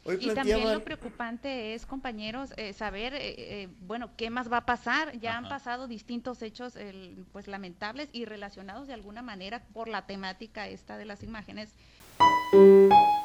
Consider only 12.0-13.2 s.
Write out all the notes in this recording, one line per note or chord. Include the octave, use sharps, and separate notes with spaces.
B5
G3
G#5